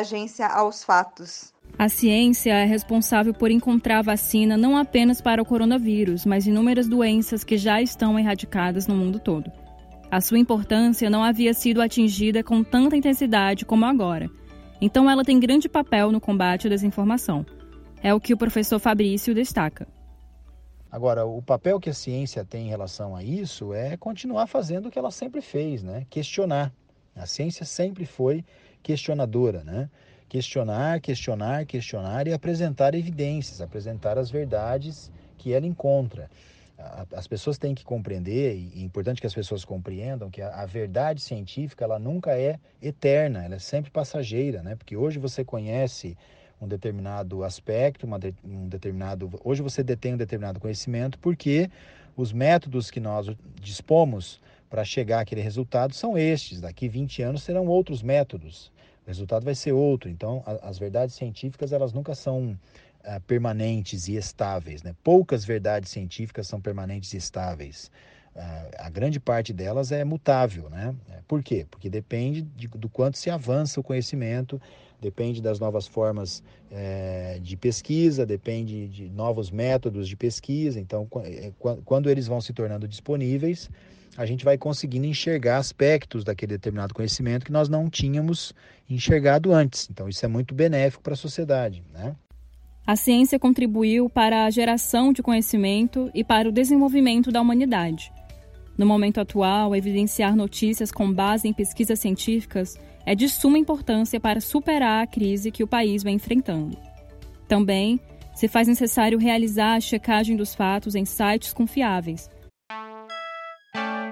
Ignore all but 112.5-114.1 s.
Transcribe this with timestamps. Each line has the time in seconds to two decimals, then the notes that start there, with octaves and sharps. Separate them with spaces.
112.70 A3
113.10 E5 G#6
113.75 A3 C#4 D5 G5 A5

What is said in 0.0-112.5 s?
agência Aos Fatos. A ciência é responsável por encontrar vacina não apenas para o coronavírus, mas inúmeras doenças que já estão erradicadas no mundo todo. A sua importância não havia sido atingida com tanta intensidade como agora. Então, ela tem grande papel no combate à desinformação. É o que o professor Fabrício destaca. Agora, o papel que a ciência tem em relação a isso é continuar fazendo o que ela sempre fez, né? Questionar. A ciência sempre foi questionadora, né? Questionar, questionar, questionar e apresentar evidências, apresentar as verdades que ela encontra as pessoas têm que compreender, e é importante que as pessoas compreendam que a, verdade científica ela nunca é eterna, ela é sempre passageira, né? Porque hoje você conhece um determinado aspecto, de, um determinado, hoje você detém um determinado conhecimento porque os métodos que nós dispomos para chegar àquele resultado são estes. Daqui 20 anos serão outros métodos. O resultado vai ser outro. Então, a, as verdades científicas elas nunca são uh, permanentes e estáveis. Né? Poucas verdades científicas são permanentes e estáveis. Uh, a grande parte delas é mutável. Né? É, por quê? Porque depende de, do quanto se avança o conhecimento, depende das novas formas é, de pesquisa, depende de novos métodos de pesquisa. Então, quando eles vão se tornando disponíveis, a gente vai conseguindo enxergar aspectos daquele determinado conhecimento que nós não tínhamos enxergado antes. Então, isso é muito benéfico para a sociedade. Né? A ciência contribuiu para a geração de conhecimento e para o desenvolvimento da humanidade. No momento atual, evidenciar notícias com base em pesquisas científicas é de suma importância para superar a crise que o país vem enfrentando. Também se faz necessário realizar a checagem dos fatos em sites confiáveis,